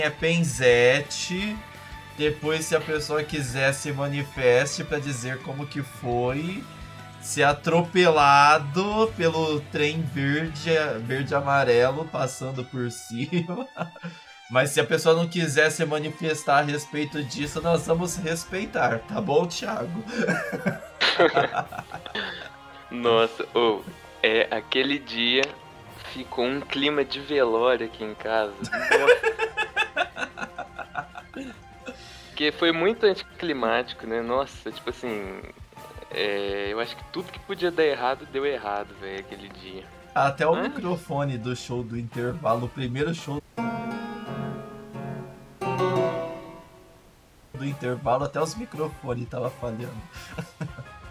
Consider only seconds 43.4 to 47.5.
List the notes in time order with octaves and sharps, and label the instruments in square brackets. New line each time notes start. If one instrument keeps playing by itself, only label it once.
[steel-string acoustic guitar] F2 C#3 F#3 A3 A#3 A#4
G#3 G#4
F2 C#3 F#3 A3
F2 C#3 F#3 A3
F2 C3 F3 G3 G4
F#3 F#4
E3 E4